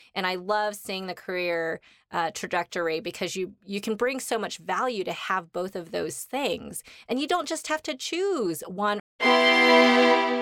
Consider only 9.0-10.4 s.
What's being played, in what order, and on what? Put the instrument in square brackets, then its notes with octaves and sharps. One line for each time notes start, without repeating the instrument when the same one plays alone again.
[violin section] B3 E4 G4 C6